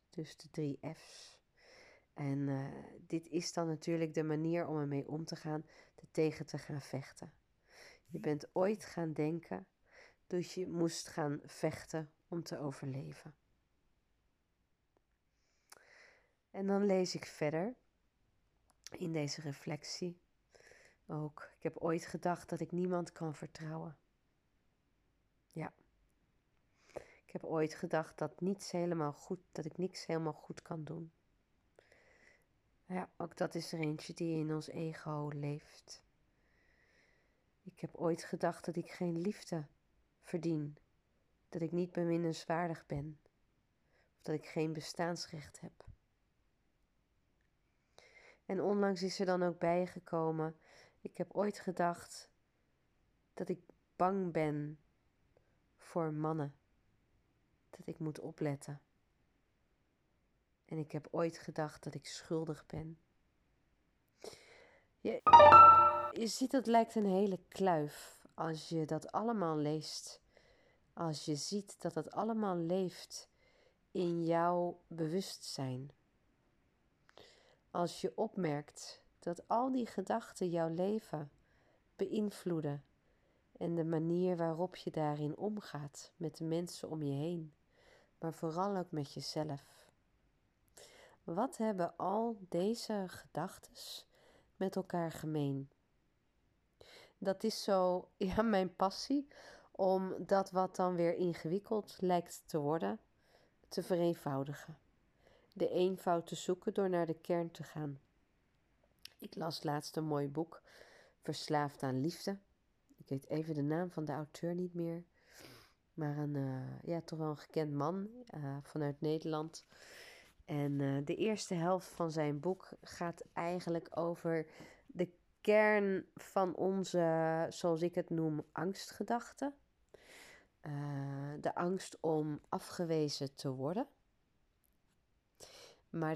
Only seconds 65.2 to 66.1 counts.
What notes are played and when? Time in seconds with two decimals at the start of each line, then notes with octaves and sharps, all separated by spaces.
65.27 D#6
65.33 A#5
65.39 D5
65.46 A5
65.52 E6